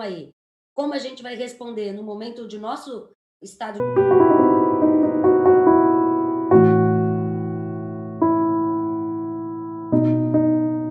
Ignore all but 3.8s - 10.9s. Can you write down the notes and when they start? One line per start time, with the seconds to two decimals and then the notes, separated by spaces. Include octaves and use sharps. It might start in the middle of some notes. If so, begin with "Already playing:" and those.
Already playing: B2 B4
3.96 G4
4.11 F#4
4.20 E4
4.30 D#4
4.39 C4
4.82 D#4
5.03 D#4
5.24 F#4
5.46 F#4
5.67 E4
6.51 A2 E3 F#4
8.22 E4
9.92 B2 D#4
10.34 D#4